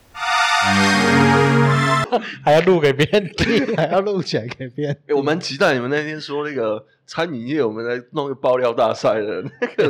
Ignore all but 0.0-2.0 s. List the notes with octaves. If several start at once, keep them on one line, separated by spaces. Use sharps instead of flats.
F5 F#5 A5 A#5 D6 D#6
G2 C#6 G6 A#6 C7 D#7
C#3 A#3 G#4 A#4
E5 C6 A6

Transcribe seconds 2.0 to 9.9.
还要录给别人听。还要录起来给别人。哎，我蛮期待你们那天说那个餐饮业，我们来弄个爆料大赛的那个。